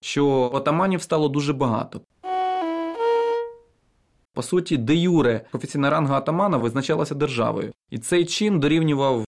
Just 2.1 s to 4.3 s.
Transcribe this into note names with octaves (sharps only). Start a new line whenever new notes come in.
F#4
E4
A#4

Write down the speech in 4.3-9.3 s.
По суті, де юре офіційна ранга атамана визначалася державою, і цей чин дорівнював